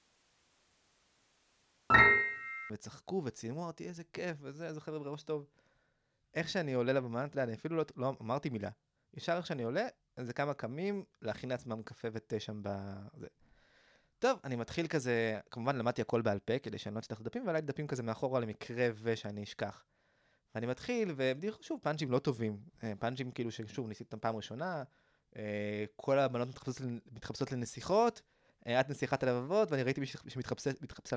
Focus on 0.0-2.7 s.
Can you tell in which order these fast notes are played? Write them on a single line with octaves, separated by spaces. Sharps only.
E6 A#6 C7